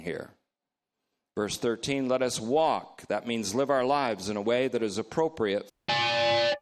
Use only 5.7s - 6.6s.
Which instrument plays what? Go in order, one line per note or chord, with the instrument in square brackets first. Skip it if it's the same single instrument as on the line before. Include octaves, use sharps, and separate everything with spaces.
[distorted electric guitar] D5 G#5